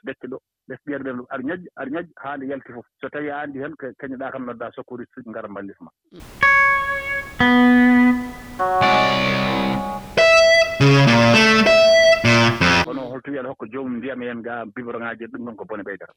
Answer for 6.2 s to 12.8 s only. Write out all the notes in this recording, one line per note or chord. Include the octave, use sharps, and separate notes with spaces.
C#5
B3
F#3
C2 G#3 D5
E5
C#3
A#2
A3
E5
A#2
F2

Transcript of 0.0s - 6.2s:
ɓecce ɗo less ɓeerɗe ɗo aɗa ñoƴƴa aɗa ñoƴƴa haa nde yalti fof. So tawii a anndi heen kañuɗaa kam noddaa sokkoriste suji ngara mballita ma mm.